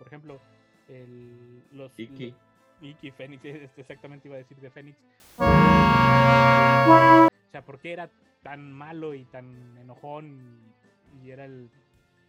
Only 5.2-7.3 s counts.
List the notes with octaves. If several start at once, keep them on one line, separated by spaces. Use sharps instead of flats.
C#2 F#2 D#3 A#3 C#5
C3
E4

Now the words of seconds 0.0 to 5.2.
Por ejemplo, el, los, Iki. Iki Fénix, este, exactamente iba a decir de Fénix.